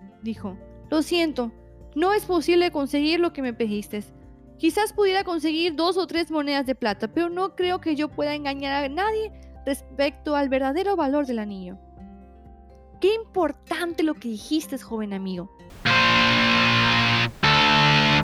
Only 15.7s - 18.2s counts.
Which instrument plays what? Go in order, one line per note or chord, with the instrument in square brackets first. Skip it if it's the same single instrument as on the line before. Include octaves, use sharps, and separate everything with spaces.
[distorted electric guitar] A#2 C5
D2 A4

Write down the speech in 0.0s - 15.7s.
dijo, lo siento, no es posible conseguir lo que me pediste. Quizás pudiera conseguir dos o tres monedas de plata, pero no creo que yo pueda engañar a nadie respecto al verdadero valor del anillo. Qué importante lo que dijiste, joven amigo,